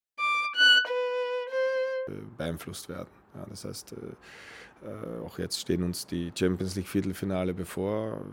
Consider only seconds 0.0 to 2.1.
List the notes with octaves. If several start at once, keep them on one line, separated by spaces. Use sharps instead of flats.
D6
F#6
B4
C5